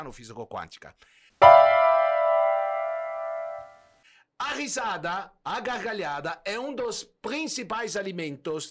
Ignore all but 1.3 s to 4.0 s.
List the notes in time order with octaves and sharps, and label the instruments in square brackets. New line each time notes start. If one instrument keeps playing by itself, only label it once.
[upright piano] D5 E5 F5 G5 B5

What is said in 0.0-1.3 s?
no físico quântica.